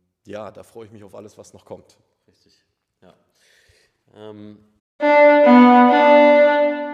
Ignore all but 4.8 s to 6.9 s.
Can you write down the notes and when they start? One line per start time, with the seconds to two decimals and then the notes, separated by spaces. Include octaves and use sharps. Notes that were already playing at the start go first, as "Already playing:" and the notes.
5.02 D4
5.45 B3
5.90 D4